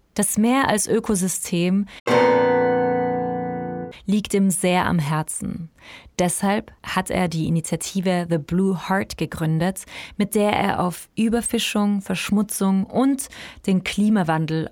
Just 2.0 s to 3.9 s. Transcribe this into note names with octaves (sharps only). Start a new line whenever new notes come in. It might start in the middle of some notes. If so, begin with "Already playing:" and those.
F2 A#2 D3 F3 B3 C5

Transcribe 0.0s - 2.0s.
Das Meer als Ökosystem